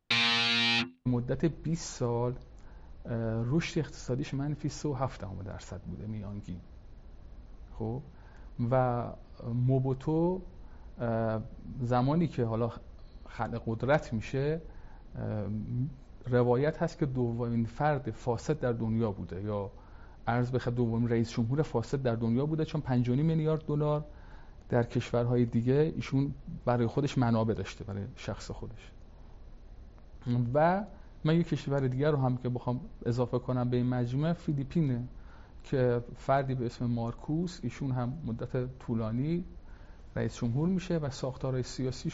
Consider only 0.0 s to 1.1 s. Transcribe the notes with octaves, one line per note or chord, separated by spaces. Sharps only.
A#2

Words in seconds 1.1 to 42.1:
مدت 20 سال رشد اقتصادیش منفی 3.7 درصد بوده میانگین خب؟ و موبوتو زمانی که حالا خلق قدرت میشه روایت هست که دومین فرد فاسد در دنیا بوده. یا عرض بخواد دومین رئیس جمهور فاسد در دنیا بوده چون 5.5 میلیارد دلار در کشورهای دیگه ایشون برای خودش منابع داشته برای شخص خودش. و من یک کشور دیگر رو هم که بخوام اضافه کنم به این مجموعه فیلیپینه که فردی به اسم مارکوس ایشون هم مدت طولانی رئیس جمهور میشه و ساختارهای سیاسیش